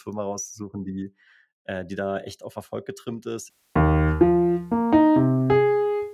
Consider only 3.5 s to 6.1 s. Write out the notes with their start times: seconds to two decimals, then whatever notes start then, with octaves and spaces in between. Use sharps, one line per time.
3.75 D#2
4.21 F3
4.71 A#3
4.92 D#4
5.16 C3
5.50 G#4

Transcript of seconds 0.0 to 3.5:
Firma rauszusuchen, die, äh, die da echt auf Erfolg getrimmt ist.